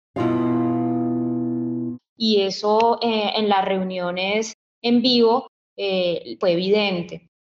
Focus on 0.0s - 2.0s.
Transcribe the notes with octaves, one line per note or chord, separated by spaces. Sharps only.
B2 A3 E4 F4 D#5 F5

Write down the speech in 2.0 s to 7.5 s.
y eso eh, en las reuniones en vivo eh, fue evidente.